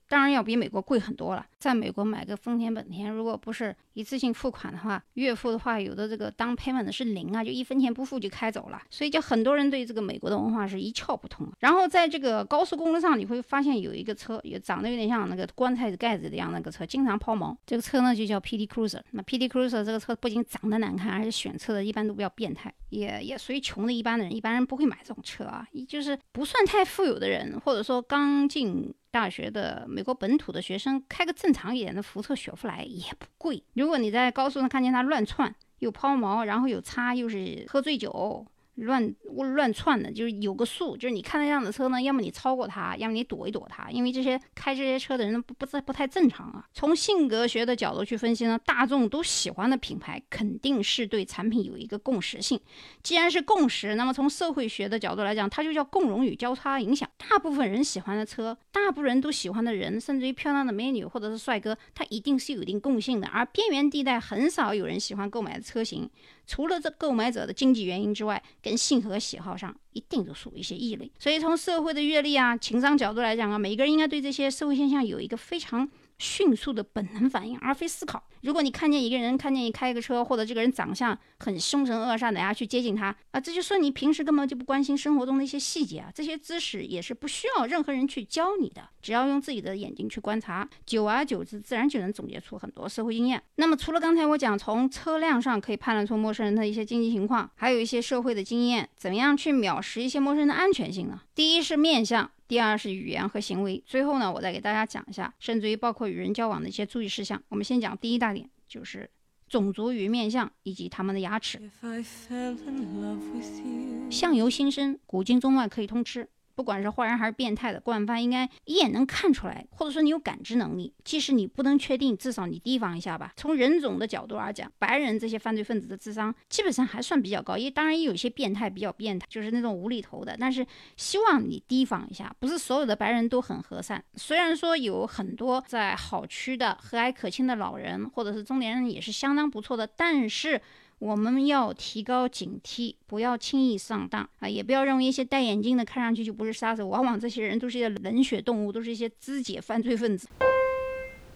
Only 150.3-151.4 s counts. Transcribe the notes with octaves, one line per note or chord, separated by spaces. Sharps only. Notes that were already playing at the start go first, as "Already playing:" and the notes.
C5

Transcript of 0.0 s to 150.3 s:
当然要比美国贵很多了。在美国买个丰田、本田，如果不是一次性付款的话，月付的话，有的这个当 payment 的是零啊，就一分钱不付就开走了。所以就很多人对这个美国的文化是一窍不通。然后在这个个高速公路上，你会发现有一个车，也长得有点像那个棺材盖子的样那个车，经常抛锚。这个车呢就叫 PD Cruiser。那 PD Cruiser 这个车不仅长得难看，而且选车的一般都比较变态，也也属于穷的一般的人，一般人不会买这种车啊，就是不算太富有的人，或者说刚进。大学的美国本土的学生开个正常一点的福特雪佛兰也不贵。如果你在高速上看见他乱窜，又抛锚，然后有擦，又是喝醉酒。乱乱窜的，就是有个数，就是你看那样的车呢，要么你超过它，要么你躲一躲它，因为这些开这些车的人不不太不太正常啊。从性格学的角度去分析呢，大众都喜欢的品牌肯定是对产品有一个共识性。既然是共识，那么从社会学的角度来讲，它就叫共荣与交叉影响。大部分人喜欢的车，大部分人都喜欢的人，甚至于漂亮的美女或者是帅哥，它一定是有一定共性的。而边缘地带很少有人喜欢购买的车型，除了这购买者的经济原因之外。跟性格喜好上一定都属于一些异类，所以从社会的阅历啊、情商角度来讲啊，每一个人应该对这些社会现象有一个非常。迅速的本能反应，而非思考。如果你看见一个人，看见你开一个车，或者这个人长相很凶神恶煞的呀，去接近他啊，这就说你平时根本就不关心生活中的一些细节啊。这些知识也是不需要任何人去教你的，只要用自己的眼睛去观察，久而久之，自然就能总结出很多社会经验。那么，除了刚才我讲从车辆上可以判断出陌生人的一些经济情况，还有一些社会的经验，怎么样去藐视一些陌生人的安全性呢？第一是面相。第二是语言和行为，最后呢，我再给大家讲一下，甚至于包括与人交往的一些注意事项。我们先讲第一大点，就是种族与面相以及他们的牙齿。相由心生，古今中外可以通吃。不管是坏人还是变态的，惯犯应该一眼能看出来，或者说你有感知能力。即使你不能确定，至少你提防一下吧。从人种的角度而讲，白人这些犯罪分子的智商基本上还算比较高，也当然也有些变态比较变态，就是那种无厘头的。但是希望你提防一下，不是所有的白人都很和善。虽然说有很多在好区的和蔼可亲的老人或者是中年人也是相当不错的，但是。我们要提高警惕，不要轻易上当啊！也不要认为一些戴眼镜的看上去就不是杀手，往往这些人都是一些冷血动物，都是一些肢解犯罪分子。